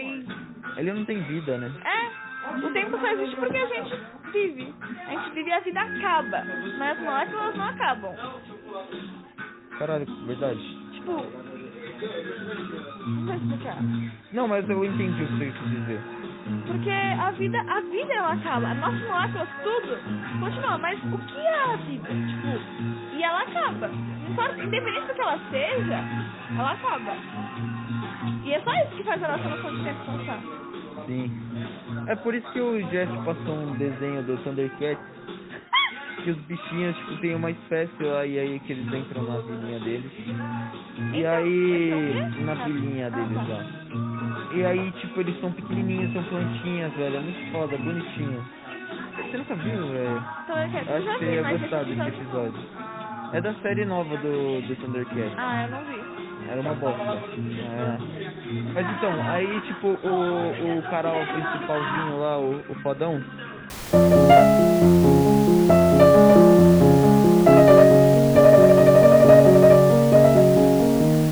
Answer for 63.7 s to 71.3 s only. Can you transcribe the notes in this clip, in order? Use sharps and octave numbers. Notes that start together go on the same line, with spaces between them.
F2 D5
C#3 D5
F5
G#3 E5
F3
F2
C#3
G#3
F3
F2 E5
C#3
D5
G#3
D5
F3
F2
C#3
G#3
F3
C#3 E5
D#5
F#3 D5
D#5
C#3
A#3
C#3 D5
D#5
D5
F#3 D#5
D5
C#3 D#5
D5
D#5
A#3 D5
D#5
D5
C#3 D#5
D5
F#3 D#5
D5
D#5
C#3 D5
A#3
C#3 D#5
E5
F#3 D#5
C#3
A#3
D#3